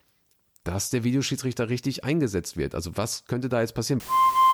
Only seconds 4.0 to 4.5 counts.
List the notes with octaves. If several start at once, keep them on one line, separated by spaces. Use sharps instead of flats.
C6
C6